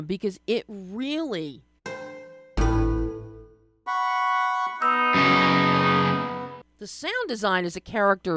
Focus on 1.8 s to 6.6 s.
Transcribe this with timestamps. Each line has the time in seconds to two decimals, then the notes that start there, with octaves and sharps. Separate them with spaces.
1.86 C5
2.57 G#1 A2 B4
3.87 F#5 B5 C#6
4.82 B3 D#4 E6
5.14 F#2 C#3